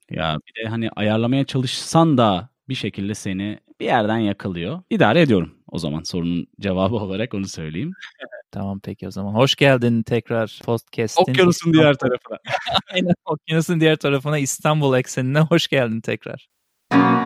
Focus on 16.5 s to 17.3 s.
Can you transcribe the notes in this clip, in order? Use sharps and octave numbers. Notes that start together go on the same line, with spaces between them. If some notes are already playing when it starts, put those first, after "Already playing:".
B2 F#3 A#3 C#4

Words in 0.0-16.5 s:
Ya bir de hani ayarlamaya çalışsan da bir şekilde seni bir yerden yakalıyor. İdare ediyorum o zaman sorunun cevabı olarak onu söyleyeyim. Tamam peki o zaman. Hoş geldin tekrar podcast'in. Okyanusun diğer tarafına. Aynen okyanusun diğer tarafına İstanbul eksenine hoş geldin tekrar.